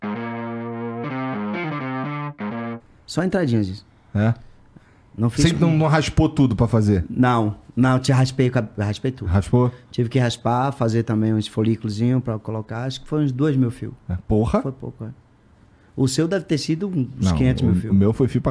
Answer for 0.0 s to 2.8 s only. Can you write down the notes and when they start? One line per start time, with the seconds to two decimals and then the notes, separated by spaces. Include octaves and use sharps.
0.03 G#2
0.16 A#2
1.04 D3
1.10 C3
1.33 G#2
1.54 F3
1.63 D#3
1.72 D3
1.80 C3
2.05 D3
2.40 G#2
2.51 A#2